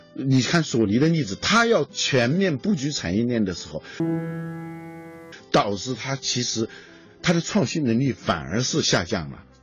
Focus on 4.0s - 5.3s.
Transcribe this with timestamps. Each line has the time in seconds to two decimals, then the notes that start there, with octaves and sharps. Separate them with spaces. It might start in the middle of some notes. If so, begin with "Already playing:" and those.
Already playing: E3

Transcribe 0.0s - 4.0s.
你看索尼的例子，它要全面布局产业链的时候，